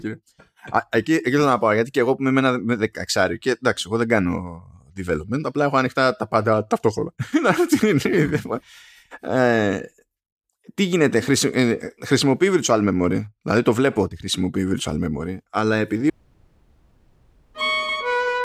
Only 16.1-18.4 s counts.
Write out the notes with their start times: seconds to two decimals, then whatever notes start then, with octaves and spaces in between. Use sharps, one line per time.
17.57 D#5 C#6
18.03 B4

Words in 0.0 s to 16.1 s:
κύριε. Εκεί, εκεί θέλω να πάω, γιατί και εγώ που είμαι με ένα 16 και εντάξει, εγώ δεν κάνω development, απλά έχω ανοιχτά τα πάντα ταυτόχρονα. ε, τι γίνεται, χρησι, ε, χρησιμοποιεί virtual memory, δηλαδή το βλέπω ότι χρησιμοποιεί virtual memory, αλλά επειδή